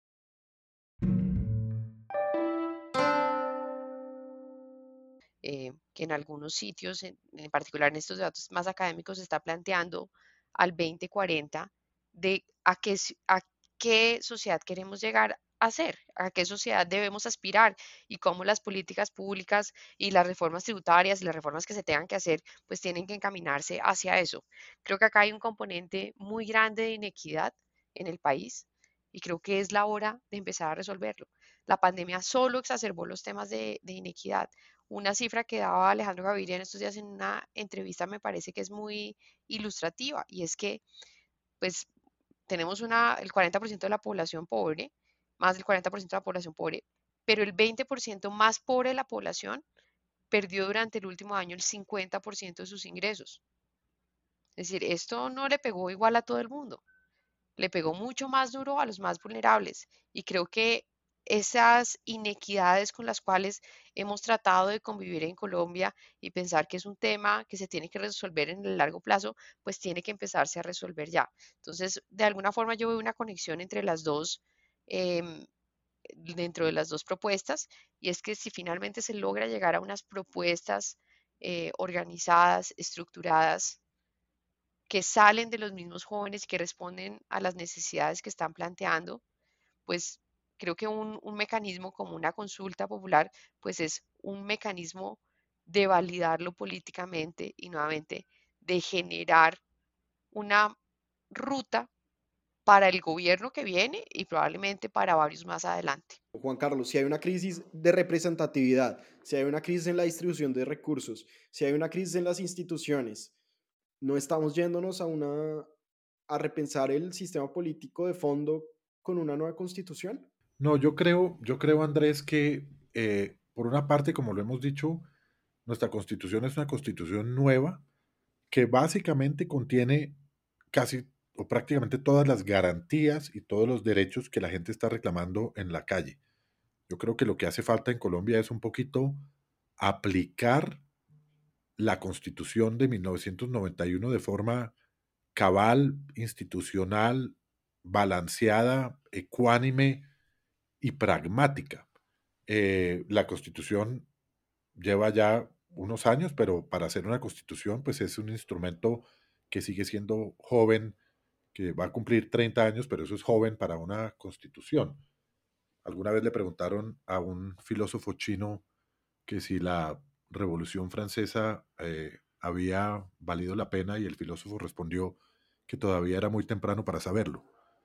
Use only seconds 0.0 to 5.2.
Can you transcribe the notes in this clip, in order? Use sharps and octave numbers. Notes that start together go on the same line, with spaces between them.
D#3 F#3
C2
A2
D5 G5
E4
C4 D4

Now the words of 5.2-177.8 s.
eh, que en algunos sitios, en, en, particular en estos datos más académicos, se está planteando al 2040 de a qué, a qué sociedad queremos llegar a ser, a qué sociedad debemos aspirar y cómo las políticas públicas y las reformas tributarias y las reformas que se tengan que hacer, pues tienen que encaminarse hacia eso. Creo que acá hay un componente muy grande de inequidad en el país y creo que es la hora de empezar a resolverlo. La pandemia solo exacerbó los temas de, inequidad una cifra que daba Alejandro Gaviria en estos días en una entrevista me parece que es muy ilustrativa y es que pues tenemos una, el 40% de la población pobre, más del 40% de la población pobre, pero el 20% más pobre de la población perdió durante el último año el 50% de sus ingresos. Es decir, esto no le pegó igual a todo el mundo, le pegó mucho más duro a los más vulnerables y creo que esas inequidades con las cuales hemos tratado de convivir en Colombia y pensar que es un tema que se tiene que resolver en el largo plazo, pues tiene que empezarse a resolver ya. Entonces, de alguna forma yo veo una conexión entre las dos, em, dentro de las dos propuestas, y es que si finalmente se logra llegar a unas propuestas eh, organizadas, estructuradas, que salen de los mismos jóvenes que responden a las necesidades que están planteando, pues creo que un, mecanismo como una consulta popular, pues es un mecanismo de validarlo políticamente y nuevamente de generar una ruta para el gobierno que viene y probablemente para varios más adelante. Juan Carlos, si hay una crisis de representatividad, si hay una crisis en la distribución de recursos, si hay una crisis en las instituciones, no estamos yéndonos a una a repensar el sistema político de fondo con una nueva constitución? No, yo creo, yo creo, Andrés, que eh, por una parte, como lo hemos dicho, nuestra constitución es una constitución nueva que básicamente contiene casi o prácticamente todas las garantías y todos los derechos que la gente está reclamando en la calle. Yo creo que lo que hace falta en Colombia es un poquito aplicar la constitución de 1991 de forma cabal, institucional, balanceada, ecuánime, y pragmática. Eh, la constitución lleva ya unos años, pero para hacer una constitución, pues es un instrumento que sigue siendo joven, que va a cumplir 30 años, pero eso es joven para una constitución. Alguna vez le preguntaron a un filósofo chino que si la Revolución Francesa eh, había valido la pena y el filósofo respondió que todavía era muy temprano para saberlo.